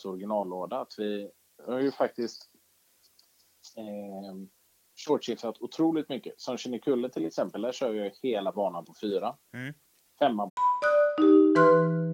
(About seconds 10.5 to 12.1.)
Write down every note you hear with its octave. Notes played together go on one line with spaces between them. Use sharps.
B5
D5 D#6 F#6
D#4 G4
E3 B4 C6 F6 F#6